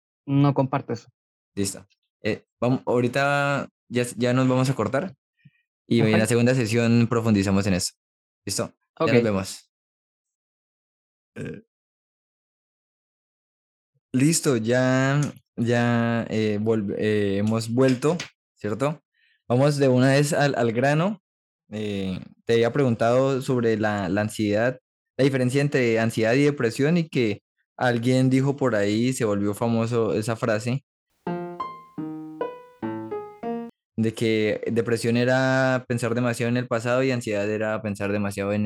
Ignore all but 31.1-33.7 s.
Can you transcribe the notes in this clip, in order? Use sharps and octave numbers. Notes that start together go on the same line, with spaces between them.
F3
C6
D#3
B4
A2
G#4
A#3